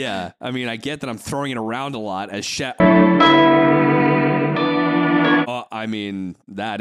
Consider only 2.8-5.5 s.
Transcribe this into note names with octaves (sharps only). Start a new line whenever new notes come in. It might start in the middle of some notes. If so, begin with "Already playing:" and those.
Already playing: F#3 A3 D4 E4 A4 C#5 E5
D3 G3 B3 E4 E5
E3 B3 D4 D5
C#5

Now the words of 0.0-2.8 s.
Yeah. I mean, I get that I'm throwing it around a lot as Shet.